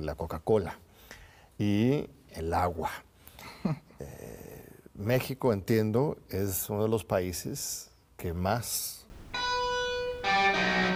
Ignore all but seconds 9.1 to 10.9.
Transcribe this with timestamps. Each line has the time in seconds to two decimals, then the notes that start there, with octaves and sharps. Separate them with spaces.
9.34 B4
10.24 G3 D5
10.54 F#3 D#4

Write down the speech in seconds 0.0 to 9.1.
la Coca-Cola y el agua. México, entiendo, es uno de los países que más